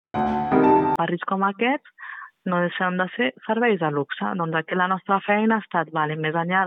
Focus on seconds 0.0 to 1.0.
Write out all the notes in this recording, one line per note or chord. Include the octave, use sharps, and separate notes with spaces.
D2 F#5
C3 D#3 G3
A5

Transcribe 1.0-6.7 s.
barris com aquests no deixen de ser serveis de luxe. Doncs aquí la nostra feina ha estat, vale, més enllà